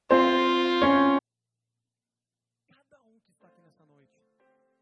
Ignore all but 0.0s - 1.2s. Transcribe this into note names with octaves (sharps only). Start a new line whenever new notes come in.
C4 F4 C5
C#4 C#5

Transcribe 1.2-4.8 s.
cada um que está aqui nessa noite.